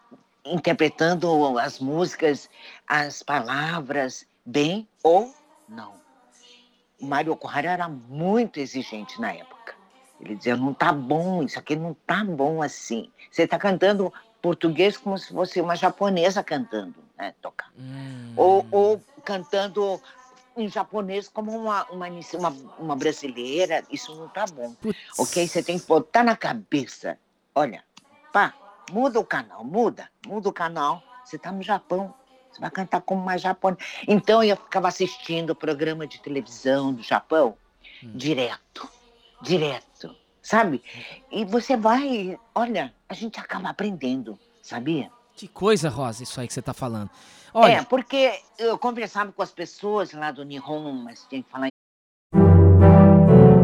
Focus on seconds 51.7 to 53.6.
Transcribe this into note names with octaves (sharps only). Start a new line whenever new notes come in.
F#2 E3 G3
E3 G3
E2 C3 F#3 A3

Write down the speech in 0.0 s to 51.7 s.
interpretando as músicas, as palavras bem ou não. O Mário Okuhara era muito exigente na época. Ele dizia, não tá bom, isso aqui não tá bom assim. Você está cantando português como se fosse uma japonesa cantando, né, tocar. Ou, ou cantando em japonês como uma, uma, uma, uma brasileira, isso não tá bom. Ok? Você tem que botar na cabeça. Olha, pá, muda o canal, muda, muda o canal. Você tá no Japão, você vai cantar como uma japonesa. Então eu ficava assistindo o programa de televisão do Japão direto, direto, sabe? E você vai, olha, a gente acaba aprendendo, sabia? Que coisa, Rosa, isso aí que você tá falando. É, Olha, porque eu conversava com as pessoas lá do Nihon, mas tinha que falar